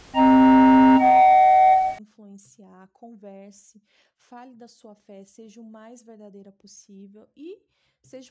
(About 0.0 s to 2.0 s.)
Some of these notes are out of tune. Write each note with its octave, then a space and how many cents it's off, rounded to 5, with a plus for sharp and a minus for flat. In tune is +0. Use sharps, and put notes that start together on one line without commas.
C4 +0 D#5 +0 A#5 +0
D#5 +0 F#5 +30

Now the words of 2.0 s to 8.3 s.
influenciar, converse, fale da sua fé, seja o mais verdadeira possível e seja